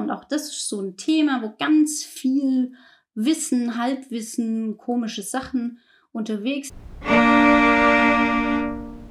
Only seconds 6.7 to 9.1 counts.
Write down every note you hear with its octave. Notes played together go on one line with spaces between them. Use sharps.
A#3 D4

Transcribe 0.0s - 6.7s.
und auch das ist so ein Thema, wo ganz viel Wissen, Halbwissen, komische Sachen unterwegs